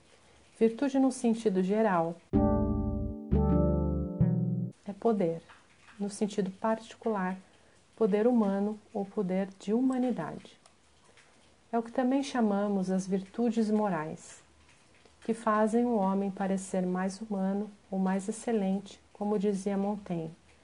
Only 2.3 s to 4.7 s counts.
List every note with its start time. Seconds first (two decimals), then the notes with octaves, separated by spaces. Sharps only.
2.33 D#1 A1 G#3 A3 D4 G4
3.32 D2 G3 A3 G4 A4
3.49 F3 D4
4.20 B2 E3 F#3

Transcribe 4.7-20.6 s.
é poder, no sentido particular, poder humano ou poder de humanidade. É o que também chamamos as virtudes morais, que fazem o homem parecer mais humano ou mais excelente, como dizia Montaigne,